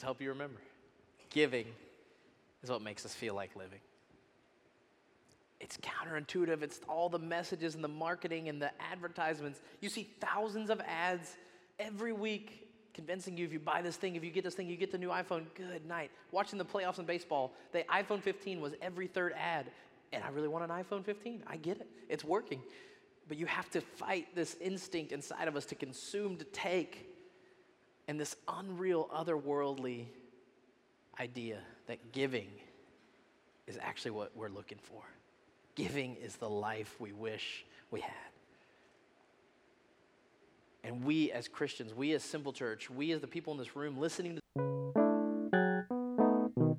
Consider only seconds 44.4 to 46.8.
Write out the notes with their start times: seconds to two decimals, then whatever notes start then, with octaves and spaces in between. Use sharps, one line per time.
44.56 C#3 B4
44.96 A3 D4 E4
45.53 F#3 G#4 G5 F#6 G#6 A6
45.91 B3
46.19 A3 B3 D#4
46.57 B2 D#3